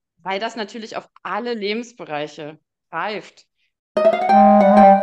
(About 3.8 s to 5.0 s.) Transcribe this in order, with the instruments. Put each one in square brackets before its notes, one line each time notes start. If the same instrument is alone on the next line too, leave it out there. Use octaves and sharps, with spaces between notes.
[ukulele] D#5
E5
F5
F#5
[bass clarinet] G#3 [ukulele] G5
[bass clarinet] G3 [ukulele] F#5
[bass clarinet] G#3
[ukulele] G5
[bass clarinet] G3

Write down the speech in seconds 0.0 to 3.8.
weil das natürlich auf alle Lebensbereiche greift.